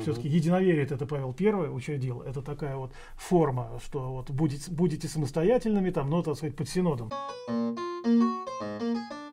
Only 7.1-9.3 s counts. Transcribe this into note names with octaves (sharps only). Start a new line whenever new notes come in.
C#4
B4
A#2
F4
A#3
F#4
C5
G#2
A#3
G#4
D4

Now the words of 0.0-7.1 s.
все-таки единоверие это Павел Первый учредил. Это такая вот форма, что вот будете, будете самостоятельными, там, но, так сказать, под синодом